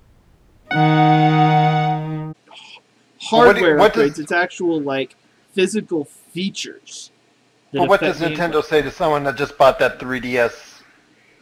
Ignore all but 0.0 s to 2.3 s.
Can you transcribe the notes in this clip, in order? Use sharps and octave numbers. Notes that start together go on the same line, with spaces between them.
D#3 D#4 F#5